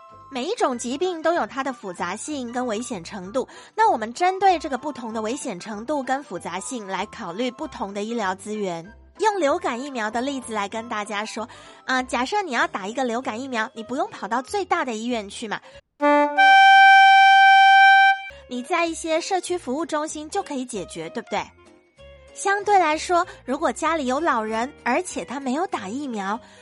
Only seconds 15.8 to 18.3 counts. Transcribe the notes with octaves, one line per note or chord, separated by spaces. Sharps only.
D4
G5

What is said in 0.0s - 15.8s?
每一种疾病都有它的复杂性跟危险程度，那我们针对这个不同的危险程度跟复杂性来考虑不同的医疗资源。用流感疫苗的例子来跟大家说，啊，假设你要打一个流感疫苗，你不用跑到最大的医院去嘛，